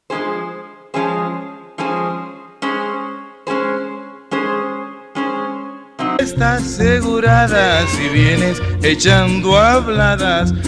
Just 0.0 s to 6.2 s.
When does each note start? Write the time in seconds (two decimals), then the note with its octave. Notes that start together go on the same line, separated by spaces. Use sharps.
0.10 F3 G#3 C#4 G#4 C5
0.94 F3 G#3 C#4 G#4 C5
1.78 F3 G#3 C#4 G#4 C5
2.62 G#3 C#4 G#4 C5
3.47 G#3 C#4 G#4 C5
4.31 G#3 C#4 G#4 C5
5.15 G#3 C#4 G#4 C5
5.99 C3 F#3 C4 D#4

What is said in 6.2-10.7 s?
está asegurada, si vienes echando habladas,